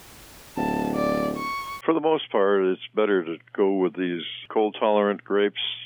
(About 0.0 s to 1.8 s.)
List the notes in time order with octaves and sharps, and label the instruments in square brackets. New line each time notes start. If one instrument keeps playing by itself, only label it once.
[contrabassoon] D1 [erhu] A5
[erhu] D5
C#6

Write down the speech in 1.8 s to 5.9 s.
For the most part, it's better to go with these cold tolerant grapes.